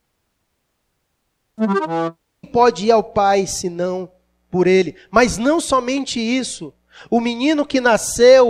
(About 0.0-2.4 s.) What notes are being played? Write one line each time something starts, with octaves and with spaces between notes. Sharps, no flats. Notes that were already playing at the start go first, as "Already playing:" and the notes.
A3
G3
G4
D#4
E3